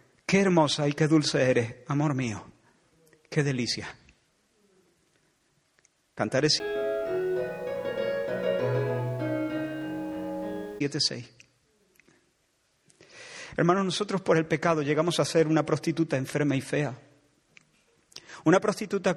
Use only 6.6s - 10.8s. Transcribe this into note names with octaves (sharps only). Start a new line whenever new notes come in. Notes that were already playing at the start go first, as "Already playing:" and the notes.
Already playing: E4 G#4
C#4
E3 F#4 A#4
F#2 B4 D#5
F#2 C#5
B4
A#4 C#5
G#3 A#4 C#5
F#3 B4 D#5
A#4 C#5
B2 G#4 B4
E4 G#4
B2
C#4 D#4
C#3 D#4
F#2
F#2
G#3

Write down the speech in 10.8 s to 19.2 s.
7:6. Hermanos, nosotros por el pecado llegamos a ser una prostituta enferma y fea. Una prostituta